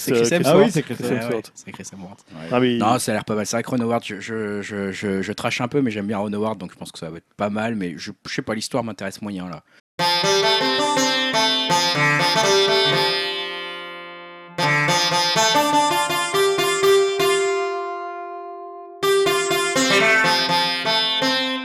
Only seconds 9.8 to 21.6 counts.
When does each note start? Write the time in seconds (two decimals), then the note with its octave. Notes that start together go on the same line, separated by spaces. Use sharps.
9.99 F3
10.24 G3
10.43 A3
10.61 C4
10.78 D4
10.97 C4
11.33 A3
11.70 F3
11.95 D3
12.19 F3
12.36 A3
12.43 G3
12.68 A3
12.85 D3
12.92 F3
14.58 F3
14.62 D3
14.88 F3
15.11 F3
15.36 A3
15.55 D4
15.73 D4
15.91 F4
16.10 F4
16.34 G4
16.58 F4
16.83 G4
17.19 F4
19.03 G4
19.26 F4
19.51 F4
19.76 C4
19.90 G3
20.00 A3
20.24 F3
20.49 F3
20.85 A3
21.22 C4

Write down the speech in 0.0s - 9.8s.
C'est Chris euh, Hemsworth. Ah oui, c'est Chris Chris Ouais, Hemsworth. c'est Chris Hemsworth. Ah, mais Non, ça a l'air pas mal. C'est vrai que Ron Howard, je, je, je, je, je trash un peu, mais j'aime bien Ron Howard, donc je pense que ça va être pas mal. Mais je, je sais pas, l'histoire m'intéresse moyen là.